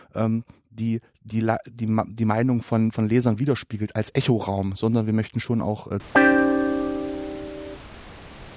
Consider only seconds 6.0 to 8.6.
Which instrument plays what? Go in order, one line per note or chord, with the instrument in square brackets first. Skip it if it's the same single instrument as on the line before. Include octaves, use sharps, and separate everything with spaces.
[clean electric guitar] C#4 D#4 G4 C5 D5 G5